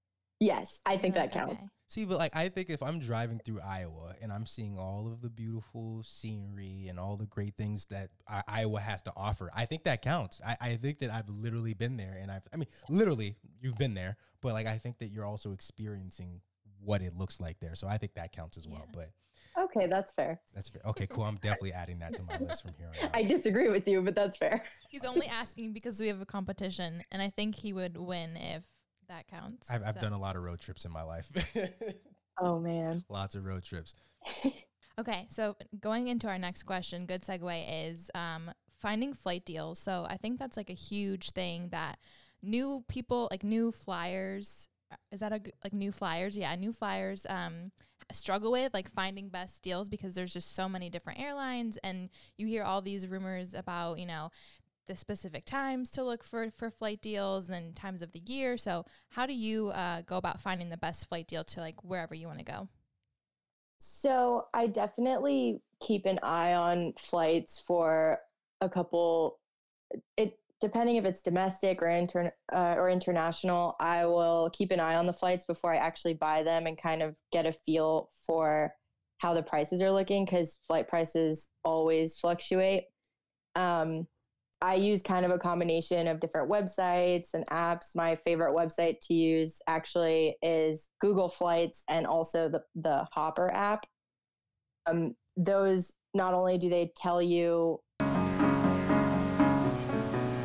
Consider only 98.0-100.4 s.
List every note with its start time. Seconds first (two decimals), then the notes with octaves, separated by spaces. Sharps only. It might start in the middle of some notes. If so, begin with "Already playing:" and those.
Already playing: F#2 C#3 G#3 C#4
98.15 F#2
98.40 C#3 G#3 C#4
98.64 F#2
98.89 C#3 G#3 C#4
99.14 F#2
99.39 C#3 G#3 C#4
99.64 B2
99.89 A3 C#4
100.14 B2